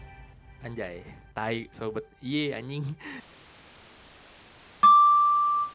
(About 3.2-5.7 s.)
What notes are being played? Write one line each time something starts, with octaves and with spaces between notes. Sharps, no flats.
D6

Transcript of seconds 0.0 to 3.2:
Anjay tai sobat. Iye anjing.